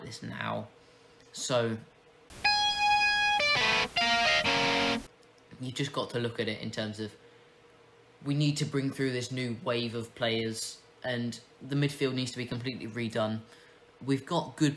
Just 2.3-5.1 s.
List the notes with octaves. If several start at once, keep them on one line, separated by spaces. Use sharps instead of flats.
G#5
D5
A3 B3
A#4 F5
D#5 F5
A#3 C#4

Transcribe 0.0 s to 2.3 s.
this now. So